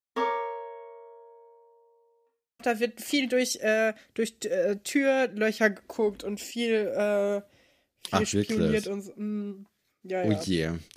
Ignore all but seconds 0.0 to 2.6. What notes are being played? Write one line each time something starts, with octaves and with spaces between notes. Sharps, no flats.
A#4 C#5 E5 D6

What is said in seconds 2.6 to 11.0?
da wird viel durch, äh, durch äh, Türlöcher geguckt und viel, äh, viel Ach, spioniert und so. Mm, ja, Oh ja. je.